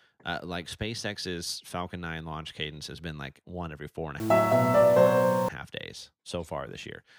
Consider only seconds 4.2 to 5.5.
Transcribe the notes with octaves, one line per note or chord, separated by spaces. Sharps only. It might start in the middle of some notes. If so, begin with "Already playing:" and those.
Already playing: A2
F#3 E5
B2 E5
B2 D5
F#3 C5